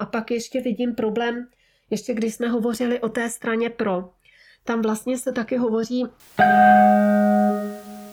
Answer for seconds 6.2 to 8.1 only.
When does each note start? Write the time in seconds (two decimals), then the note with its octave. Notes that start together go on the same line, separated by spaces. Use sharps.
6.39 G#3 F#5 G6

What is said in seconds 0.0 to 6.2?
A pak ještě vidím problém ještě když jsme hovořili o té straně pro, tam vlastně se taky hovoří